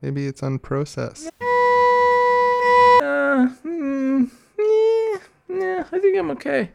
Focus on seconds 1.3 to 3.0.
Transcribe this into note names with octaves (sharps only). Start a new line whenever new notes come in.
B4
B4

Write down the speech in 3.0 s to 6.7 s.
Uh, hmm, yeah, yeah, I think I'm okay.